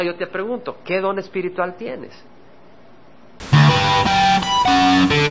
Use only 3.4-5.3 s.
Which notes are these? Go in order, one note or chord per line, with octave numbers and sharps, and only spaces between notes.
D2
G4 B4
F#3 G5
B5
C#4 F#5
D3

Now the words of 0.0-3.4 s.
yo te pregunto, ¿qué don espiritual tienes?